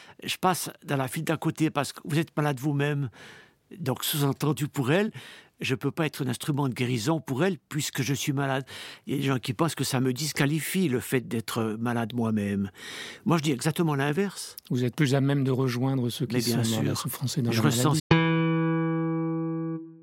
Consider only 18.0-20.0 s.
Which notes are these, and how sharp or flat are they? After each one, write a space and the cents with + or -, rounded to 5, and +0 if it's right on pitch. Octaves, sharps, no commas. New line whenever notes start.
E3 -15